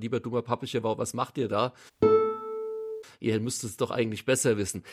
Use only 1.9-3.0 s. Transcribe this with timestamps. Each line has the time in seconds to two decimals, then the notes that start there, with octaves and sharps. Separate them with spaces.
2.02 A4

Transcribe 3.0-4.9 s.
Ihr müsst es doch eigentlich besser wissen.